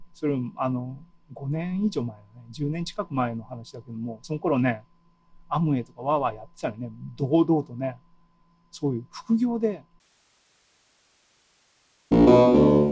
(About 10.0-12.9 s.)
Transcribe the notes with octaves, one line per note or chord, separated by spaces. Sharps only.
A#1
B2
D2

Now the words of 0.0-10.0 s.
それあの 5年以上前のね10年近く前の話だけどもその頃ね アムウェイとかワーワーやってたらね堂々とねそういう副業で